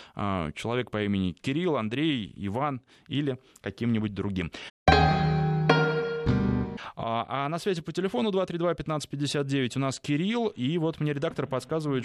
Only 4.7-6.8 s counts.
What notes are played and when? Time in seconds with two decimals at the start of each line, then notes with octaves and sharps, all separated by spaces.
4.88 D#2 G#4 G5
5.08 D#3 F#3
5.69 A#4
6.26 D2 B2 G3